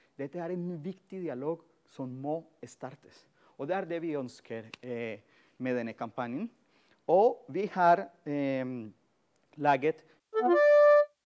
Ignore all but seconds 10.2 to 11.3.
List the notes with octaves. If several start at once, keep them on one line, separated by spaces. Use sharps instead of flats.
A4
B3
F4
D5